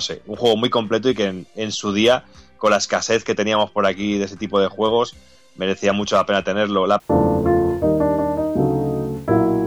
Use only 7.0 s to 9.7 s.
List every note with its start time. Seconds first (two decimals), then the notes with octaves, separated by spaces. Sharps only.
7.09 F#1 E2 C#3 F3 A3 D4
7.46 F4
7.82 D#2 D#3 G3 D#4
8.00 D4
8.19 D4
8.37 D#4
8.55 D2 C#3 F#3 A3
9.28 B1 A#2 F#3 E4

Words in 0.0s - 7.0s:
sé, un juego muy completo y que en, su día, con la escasez que teníamos por aquí de ese tipo de juegos, merecía mucho la pena tenerlo. La